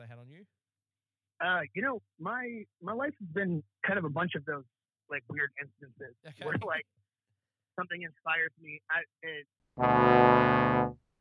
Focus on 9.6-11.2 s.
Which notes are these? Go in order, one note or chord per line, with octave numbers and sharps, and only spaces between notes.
D2 B2